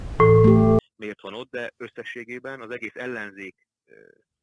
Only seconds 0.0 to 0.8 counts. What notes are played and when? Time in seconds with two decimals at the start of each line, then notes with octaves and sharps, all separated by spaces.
0.19 A2 E3
0.44 A3 G4